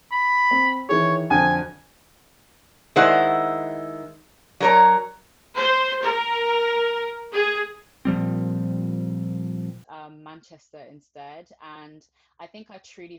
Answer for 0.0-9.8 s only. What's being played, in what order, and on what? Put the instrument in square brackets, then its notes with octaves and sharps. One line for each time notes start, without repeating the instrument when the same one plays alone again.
[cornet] B5
[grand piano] C4
[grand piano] D#3 E3 G#4 [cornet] C#5
[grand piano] F2 D3 F#4 [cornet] G#5
[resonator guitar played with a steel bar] D#3 G#3 E4 C5 F#5
F#3 F#4 A#4 C#5 A#5
[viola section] C5
A#4
G#4
[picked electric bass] A#2 F3 G3 C4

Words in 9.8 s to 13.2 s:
yeah. um, Manchester instead. And I think I truly